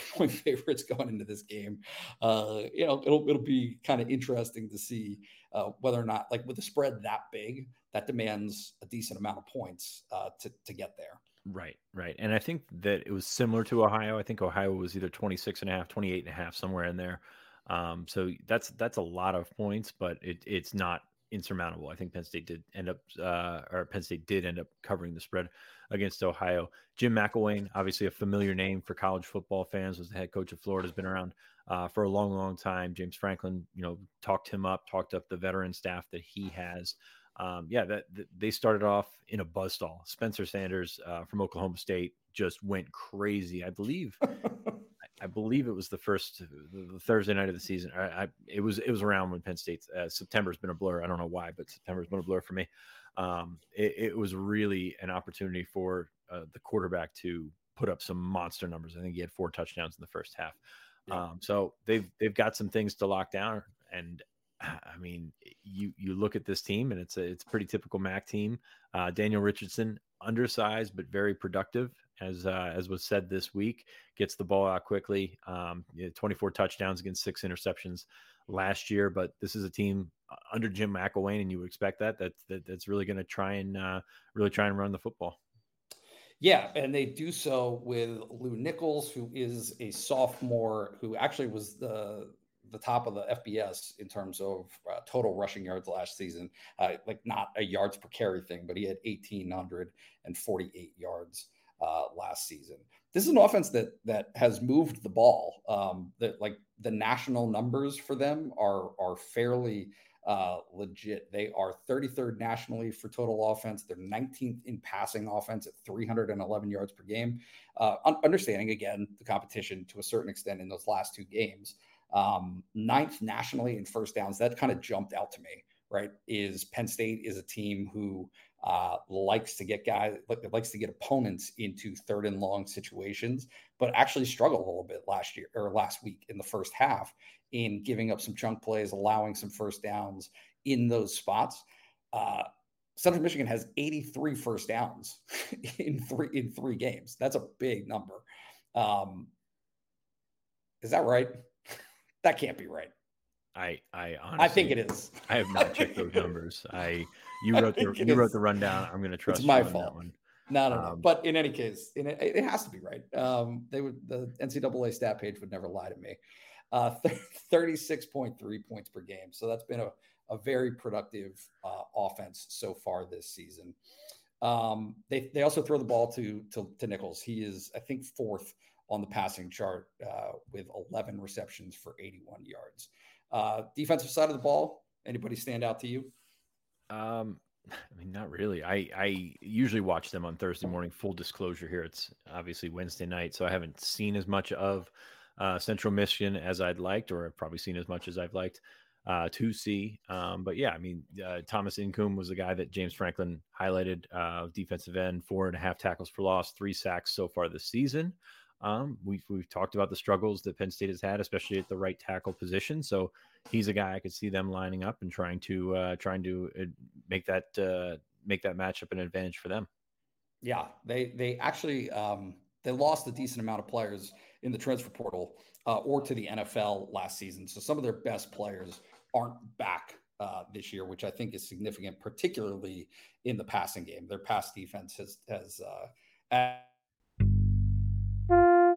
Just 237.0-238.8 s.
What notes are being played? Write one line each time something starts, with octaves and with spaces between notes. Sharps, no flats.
G1
F4